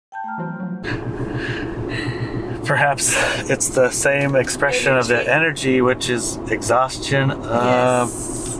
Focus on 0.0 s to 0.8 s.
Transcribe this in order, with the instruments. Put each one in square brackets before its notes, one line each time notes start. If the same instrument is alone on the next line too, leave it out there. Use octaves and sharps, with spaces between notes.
[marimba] G5 A5 G6
A3 A#5 F6
[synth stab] E3 F#3 C4
F3 F#3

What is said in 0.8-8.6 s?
perhaps it's the same expression of the Energy. energy, which is exhaustion. Uh, Yes.